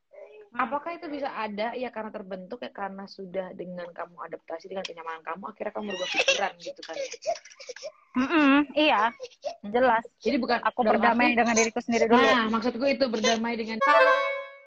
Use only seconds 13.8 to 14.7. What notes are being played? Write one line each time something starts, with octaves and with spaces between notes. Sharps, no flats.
C#5
D4
E5
C5
C#5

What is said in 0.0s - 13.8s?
Apakah itu bisa ada ya karena terbentuk ya karena sudah dengan kamu adaptasi dengan kenyamanan kamu akhirnya kamu berubah pikiran gitu kan ya. Mm-mm, iya jelas Jadi bukan aku berdamai arti- dengan diriku sendiri dulu Nah, maksudku itu berdamai dengan